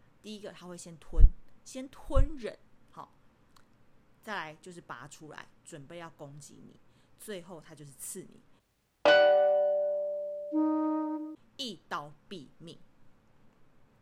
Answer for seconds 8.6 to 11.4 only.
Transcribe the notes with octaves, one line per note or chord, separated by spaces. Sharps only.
G3 D5 F#5
D#4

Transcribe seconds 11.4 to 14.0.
一刀毙命。